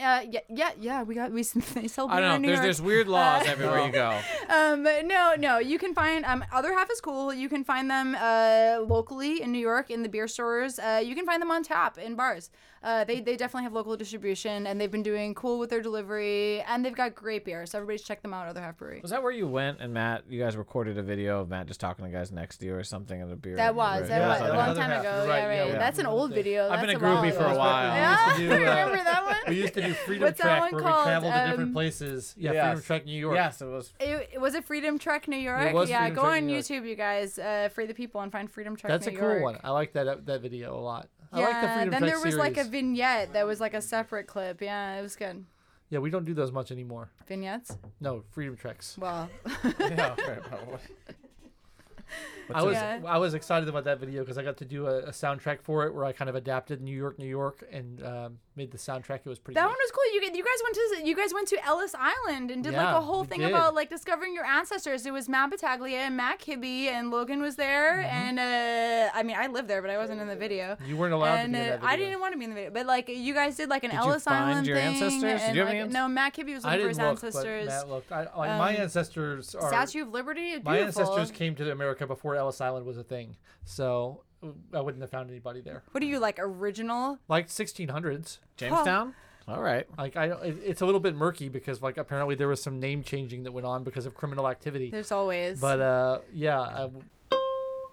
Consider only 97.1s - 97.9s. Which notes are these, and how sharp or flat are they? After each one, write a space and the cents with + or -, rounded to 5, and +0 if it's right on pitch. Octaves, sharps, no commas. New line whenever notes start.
C5 +20